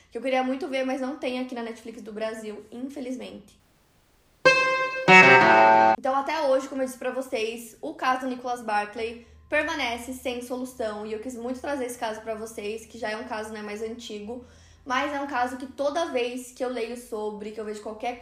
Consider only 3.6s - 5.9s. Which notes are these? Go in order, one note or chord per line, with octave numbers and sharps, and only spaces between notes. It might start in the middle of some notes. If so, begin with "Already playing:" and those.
C5
F#3
C3
A2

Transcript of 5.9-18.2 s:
Então, até hoje, como eu disse pra vocês, o caso do Nicholas Barclay permanece sem solução. E eu quis muito trazer esse caso para vocês, que já é um caso né, mais antigo. Mas é um caso que toda vez que eu leio sobre, que eu vejo qualquer